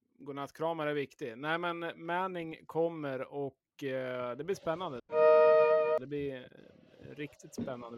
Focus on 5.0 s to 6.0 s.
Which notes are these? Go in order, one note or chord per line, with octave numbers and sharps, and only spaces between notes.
A#4 D#5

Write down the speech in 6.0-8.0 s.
Det blir eh, riktigt spännande.